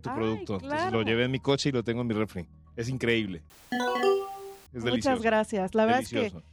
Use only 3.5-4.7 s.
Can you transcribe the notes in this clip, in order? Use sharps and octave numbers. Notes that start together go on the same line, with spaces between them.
B3
B4
F#4
B3
G4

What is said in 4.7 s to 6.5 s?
Es delicioso. Muchas gracias. La verdad es que